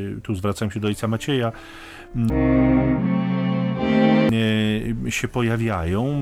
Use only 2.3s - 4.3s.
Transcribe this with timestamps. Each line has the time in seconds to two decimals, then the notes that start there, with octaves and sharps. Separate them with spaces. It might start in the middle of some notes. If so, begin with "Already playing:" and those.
Already playing: C2 C3 D#3
2.98 C3 F#3 A3 C4
3.76 D#2 D#3 A3 C4 G4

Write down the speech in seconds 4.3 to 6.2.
y, się pojawiają.